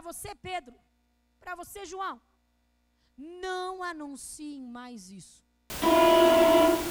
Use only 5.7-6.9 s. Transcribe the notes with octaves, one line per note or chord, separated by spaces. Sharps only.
E4 F4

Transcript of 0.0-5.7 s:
você, Pedro, para você, João. Não anunciem mais isso.